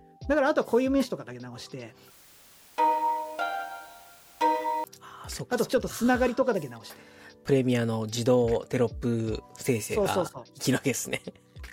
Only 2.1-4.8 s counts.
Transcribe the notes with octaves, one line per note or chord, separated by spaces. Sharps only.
D#4 B4
F5 G5
D#4 B4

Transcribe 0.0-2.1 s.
だからあとは固有名詞とかだけ直して、